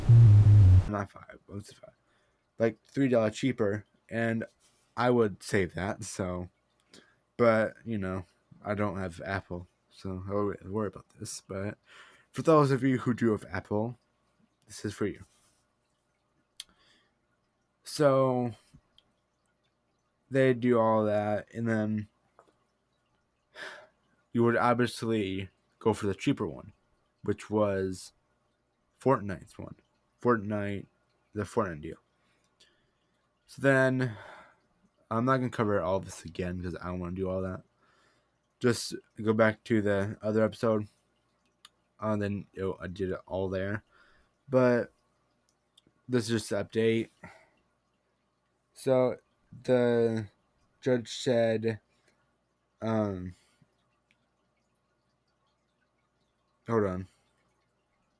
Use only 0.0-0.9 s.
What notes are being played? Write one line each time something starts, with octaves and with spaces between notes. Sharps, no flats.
A#2
G#2
G#2
F#2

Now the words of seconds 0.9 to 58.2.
not five. What's five? Like three dollars cheaper, and I would save that. So, but you know, I don't have Apple, so I don't worry about this. But for those of you who do have Apple, this is for you. So they do all that, and then you would obviously go for the cheaper one, which was Fortnite's one. Fortnite, the Fortnite deal. So then, I'm not gonna cover all this again because I don't want to do all that. Just go back to the other episode. And uh, then it, I did it all there, but this is just an update. So the judge said, um, Hold on.